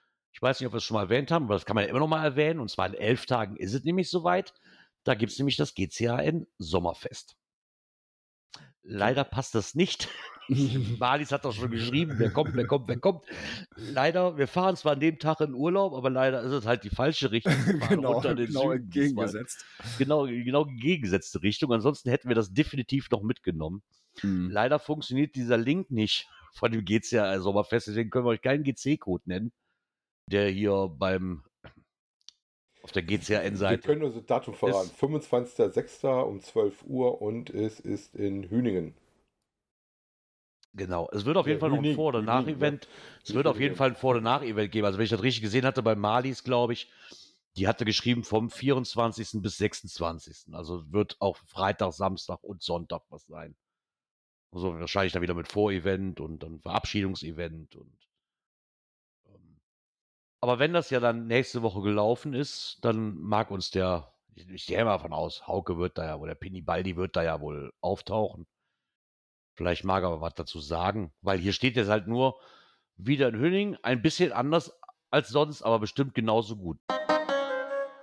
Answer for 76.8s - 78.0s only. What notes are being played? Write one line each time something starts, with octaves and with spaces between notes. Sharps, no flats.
C4 D#5
C4 D#4 D#5
C#4 C#5
C5
C#5